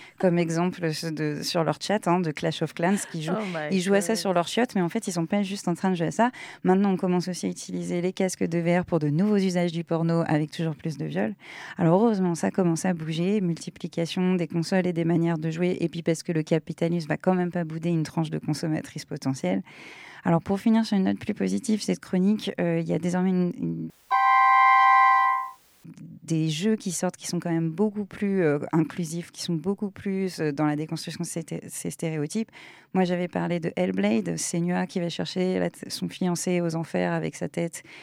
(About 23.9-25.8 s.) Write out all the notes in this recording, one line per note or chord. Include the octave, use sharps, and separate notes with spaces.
G5 B5 C6